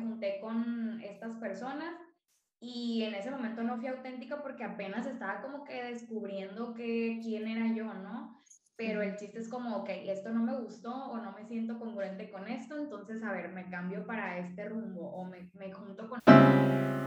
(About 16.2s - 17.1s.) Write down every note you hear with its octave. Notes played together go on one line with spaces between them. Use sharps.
C#2 G3 C4 C#4 E5 E6